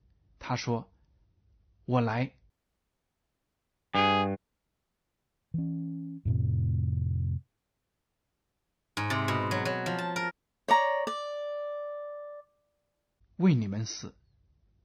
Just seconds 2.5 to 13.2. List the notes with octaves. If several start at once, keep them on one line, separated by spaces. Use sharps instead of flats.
G2 G#4
E3 C#4
F2 A2 C3
G#2
C3
B2
F#3
F#3
F3
A5
A#4
C#5 D5 A#5
D5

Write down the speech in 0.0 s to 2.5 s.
他说：“我来